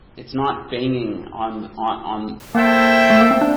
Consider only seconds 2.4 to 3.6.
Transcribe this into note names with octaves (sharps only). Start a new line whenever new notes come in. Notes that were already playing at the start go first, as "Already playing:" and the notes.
A#3 E4 A4 C5 E5 G5
A3
A#3
C4
D4